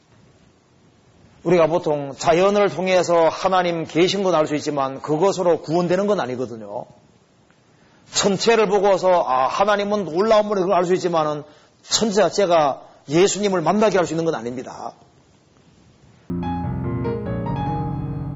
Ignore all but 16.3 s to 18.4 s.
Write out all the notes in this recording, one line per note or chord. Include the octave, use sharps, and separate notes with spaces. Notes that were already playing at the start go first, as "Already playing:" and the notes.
Already playing: A#1 F2 F3
F2 G#5
C2
A#2
G#3 A#4
A#1 C#5
F#1 A#5
G#5
D#3 G#5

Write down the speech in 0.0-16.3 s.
우리가 보통 자연을 통해서 하나님 계신 건 알 수 있지만 그것으로 구원되는 건 아니거든요. 천체를 보고서 아 하나님은 놀라운 분이 그걸 알 수 있지만은 천체 자체가 예수님을 만나게 할 수 있는 건 아닙니다.